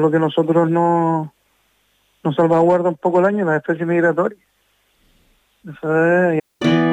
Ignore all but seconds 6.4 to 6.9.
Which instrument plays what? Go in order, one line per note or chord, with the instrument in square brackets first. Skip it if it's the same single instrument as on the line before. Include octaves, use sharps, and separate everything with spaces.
[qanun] E3 B3 D5